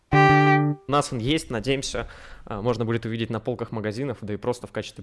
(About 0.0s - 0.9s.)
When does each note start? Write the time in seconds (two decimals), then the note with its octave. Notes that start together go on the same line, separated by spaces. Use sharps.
0.13 D3 G4
0.30 D3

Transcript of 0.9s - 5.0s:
нас он есть, надеемся, а, можно будет увидеть на полках магазинов, да и просто в качестве